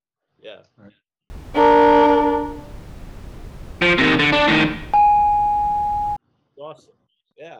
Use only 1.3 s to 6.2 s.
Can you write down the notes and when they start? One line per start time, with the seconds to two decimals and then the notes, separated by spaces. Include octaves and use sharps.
1.55 D4 A#4
3.82 F3
3.98 C3 D#3
4.19 D3
4.32 D4
4.48 A2 D#3
4.94 G#5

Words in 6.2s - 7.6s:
Awesome. Yeah.